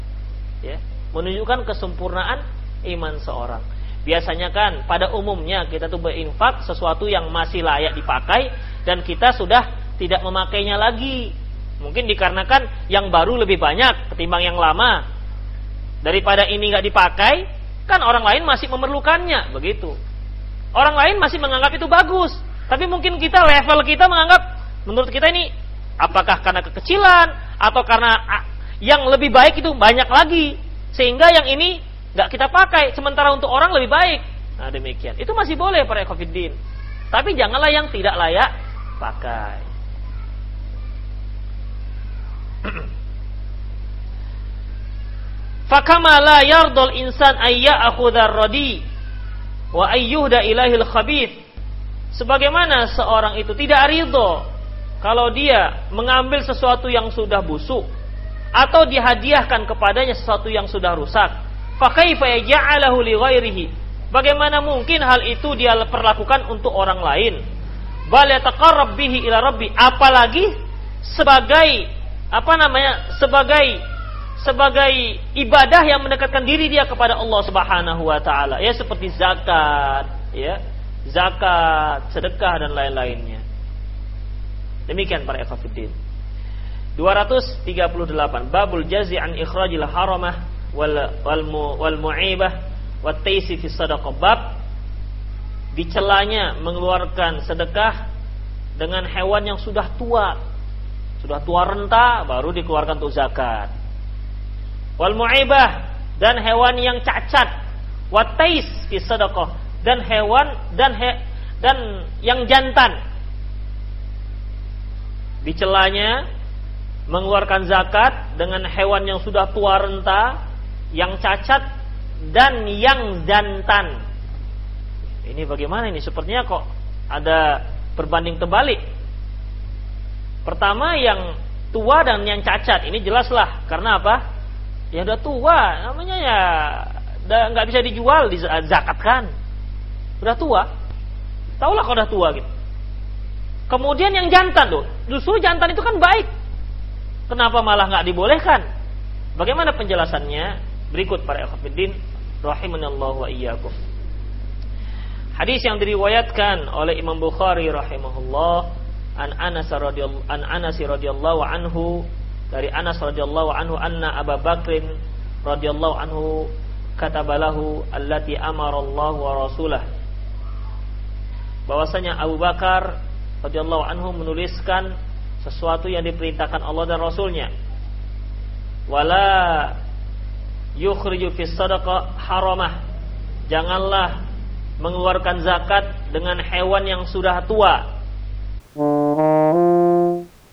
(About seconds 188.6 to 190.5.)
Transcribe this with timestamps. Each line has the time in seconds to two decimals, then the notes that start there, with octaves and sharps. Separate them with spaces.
188.78 D3
189.16 D#3
189.53 F3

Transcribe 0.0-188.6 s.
Ya, menunjukkan kesempurnaan iman seorang. Biasanya kan pada umumnya kita tuh berinfak sesuatu yang masih layak dipakai dan kita sudah tidak memakainya lagi. Mungkin dikarenakan yang baru lebih banyak ketimbang yang lama. Daripada ini nggak dipakai, kan orang lain masih memerlukannya, begitu. Orang lain masih menganggap itu bagus, tapi mungkin kita level kita menganggap menurut kita ini apakah karena kekecilan atau karena ah, yang lebih baik itu banyak lagi sehingga yang ini nggak kita pakai sementara untuk orang lebih baik. Nah demikian. Itu masih boleh para ekofidin. Tapi janganlah yang tidak layak pakai. Fakama la yardul insan ayya akhudar radi wa ayyuhda ilahil khabith. Sebagaimana seorang itu tidak ridho kalau dia mengambil sesuatu yang sudah busuk atau dihadiahkan kepadanya sesuatu yang sudah rusak. Fakaifa li? Bagaimana mungkin hal itu dia perlakukan untuk orang lain? Bal yataqarrab apalagi sebagai apa namanya sebagai sebagai ibadah yang mendekatkan diri dia kepada Allah Subhanahu wa taala ya seperti zakat ya zakat sedekah dan lain-lainnya demikian para ikhwatiddin 238 babul jazi an ikhrajil haramah wal wal, mu, wal mu'ibah wat taisi fi sadaqah bab dicelanya mengeluarkan sedekah dengan hewan yang sudah tua sudah tua renta baru dikeluarkan untuk zakat. Wal mu'ibah dan hewan yang cacat. Watais fi sadaqah dan hewan dan he, dan yang jantan. Dicelanya mengeluarkan zakat dengan hewan yang sudah tua renta, yang cacat dan yang jantan. Ini bagaimana ini? Sepertinya kok ada berbanding terbalik Pertama yang tua dan yang cacat ini jelaslah karena apa? Ya udah tua, namanya ya nggak bisa dijual di zakat kan. Udah tua. Taulah kalau udah tua gitu. Kemudian yang jantan tuh, justru jantan itu kan baik. Kenapa malah nggak dibolehkan? Bagaimana penjelasannya? Berikut para ikhwatiddin rahimanallahu wa iyyakum. Hadis yang diriwayatkan oleh Imam Bukhari rahimahullah an Anas radhiyallahu an Anas radhiyallahu anhu dari Anas radhiyallahu anhu anna Abu Bakrin radhiyallahu anhu katabalahu allati amara Allah wa rasulah bahwasanya Abu Bakar radhiyallahu anhu menuliskan sesuatu yang diperintahkan Allah dan Rasulnya. Wala yukhriju fi sadaqah haramah. Janganlah mengeluarkan zakat dengan hewan yang sudah tua.